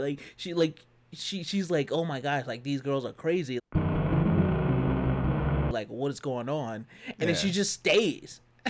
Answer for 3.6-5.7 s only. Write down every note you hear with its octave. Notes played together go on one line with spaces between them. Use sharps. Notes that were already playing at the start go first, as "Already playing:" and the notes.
F#2 D#3
F#1
C#3 E3
E3 G#3
F#2
D#3 F#3
C2
C3
C2
C2
C#2 D#3
C#2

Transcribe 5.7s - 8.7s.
Like what is going on? And then she just stays.